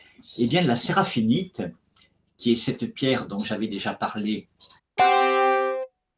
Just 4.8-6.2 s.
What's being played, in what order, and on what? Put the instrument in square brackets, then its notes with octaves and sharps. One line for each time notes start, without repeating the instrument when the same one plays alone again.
[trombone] G4 [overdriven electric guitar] C5 G5 [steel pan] F#5